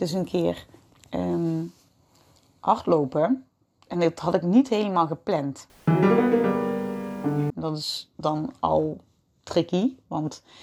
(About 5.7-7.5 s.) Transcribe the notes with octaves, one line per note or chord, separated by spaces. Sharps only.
E3
F#3
G3
A#3
B3
A#3
G3
D3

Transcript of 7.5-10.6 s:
Dat is dan al tricky. Want